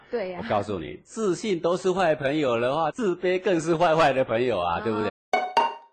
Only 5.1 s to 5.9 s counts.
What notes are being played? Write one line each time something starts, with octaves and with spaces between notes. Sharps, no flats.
F#5
A#5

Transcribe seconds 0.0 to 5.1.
对呀、啊。我告诉你，自信都是坏朋友的话，自卑更是坏坏的朋友啊，哦、对不对？